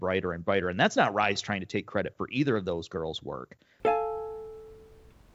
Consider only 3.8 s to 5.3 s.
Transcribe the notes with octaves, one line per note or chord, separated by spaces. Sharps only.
A4 F5 G#5 A5